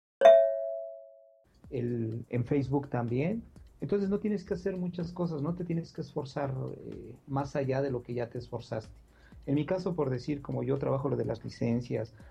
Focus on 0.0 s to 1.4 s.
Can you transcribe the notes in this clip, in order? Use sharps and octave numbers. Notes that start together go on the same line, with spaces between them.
C#5 E5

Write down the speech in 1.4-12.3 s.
el, en Facebook también. Entonces no tienes que hacer muchas cosas, no te tienes que esforzar eh, más allá de lo que ya te esforzaste. En mi caso, por decir, como yo trabajo lo de las licencias,